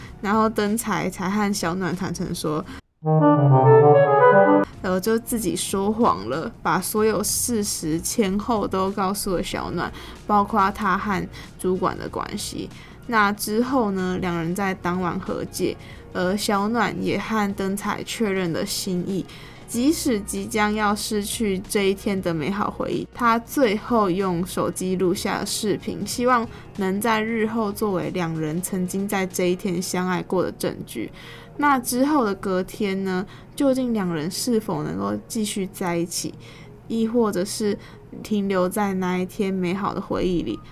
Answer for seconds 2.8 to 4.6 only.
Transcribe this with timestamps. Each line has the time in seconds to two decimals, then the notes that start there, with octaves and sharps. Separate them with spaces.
3.04 D#3
3.20 D4
3.36 C#3
3.48 C3
3.64 A4
3.80 D3
3.94 C#5
4.06 G#4
4.20 B4
4.32 G3
4.46 D4